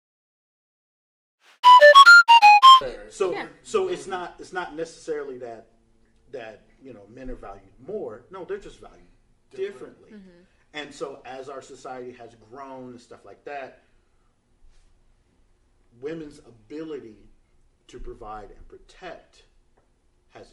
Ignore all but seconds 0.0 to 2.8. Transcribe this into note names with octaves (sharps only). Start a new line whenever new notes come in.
B5
D5
C#6
F6
A#5
G#5
C6